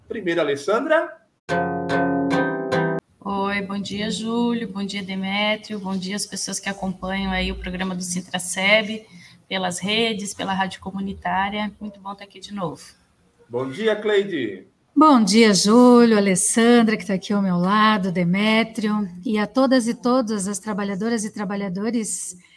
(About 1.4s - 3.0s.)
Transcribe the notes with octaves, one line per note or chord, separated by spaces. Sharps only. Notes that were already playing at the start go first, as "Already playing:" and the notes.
F#2 C#3 F3
F#2 C#3 F3
E3 G3 C4 D#4
E3 G3 C4 D#4